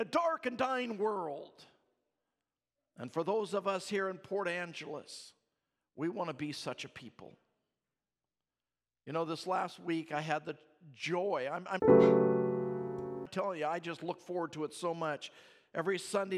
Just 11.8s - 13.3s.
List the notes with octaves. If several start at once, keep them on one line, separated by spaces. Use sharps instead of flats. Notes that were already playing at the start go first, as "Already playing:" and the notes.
A4
C#3 F#3 A3 G4 B4